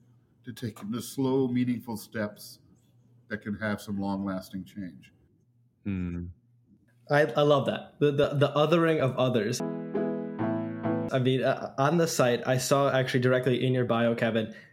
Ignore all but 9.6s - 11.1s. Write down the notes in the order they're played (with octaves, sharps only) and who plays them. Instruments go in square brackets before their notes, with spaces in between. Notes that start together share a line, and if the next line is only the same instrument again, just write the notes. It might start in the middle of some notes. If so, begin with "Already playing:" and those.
Already playing: [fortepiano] E3 G#3 B3 E4
E3 G#3 B3 E4
A2 E3 B3 E4
A2 E3 B3 E4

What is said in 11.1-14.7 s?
I mean, uh, on the site, I saw actually directly in your bio, Kevin,